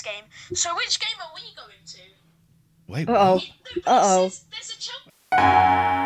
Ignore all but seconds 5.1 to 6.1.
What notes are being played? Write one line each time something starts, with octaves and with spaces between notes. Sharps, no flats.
F#5
F#2 G#5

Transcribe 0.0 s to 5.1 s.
game. So, which game are we going to? Wait, Uh oh. what? No, but it Uh oh. says There's a Chelsea.